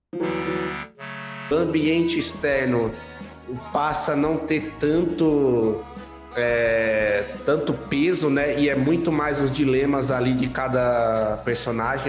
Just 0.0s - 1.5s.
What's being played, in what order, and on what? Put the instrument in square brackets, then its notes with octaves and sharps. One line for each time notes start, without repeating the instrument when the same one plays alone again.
[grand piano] F3
[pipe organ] D2 D3 G3 B3 [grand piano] E3 F#3
[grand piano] E3 F#3
[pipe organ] C#3 F#3 A3